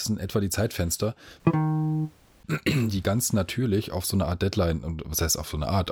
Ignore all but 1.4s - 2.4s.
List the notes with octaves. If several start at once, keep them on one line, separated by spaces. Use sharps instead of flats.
E3
D#3